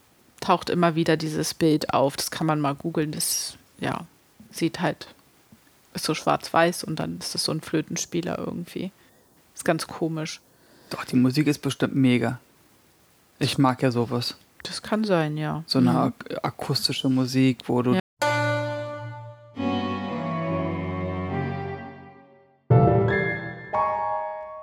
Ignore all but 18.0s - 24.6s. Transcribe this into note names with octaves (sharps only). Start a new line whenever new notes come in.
A#2 D4
G2 A#3 B3 C#4 F#4
E3 A#3 B4 C#5
F#2
C#3 A#3 G4
E1 E3 G3 A4 F5
G3
G#6 A6 C7
D#5 G#5 A#5 C#6